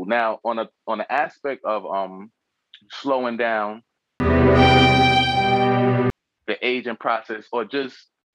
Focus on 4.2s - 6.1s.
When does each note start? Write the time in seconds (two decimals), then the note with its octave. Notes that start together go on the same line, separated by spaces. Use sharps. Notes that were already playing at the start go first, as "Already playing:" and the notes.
Already playing: E2 C3 G3 B3
4.57 G5
5.29 B2 G3 B3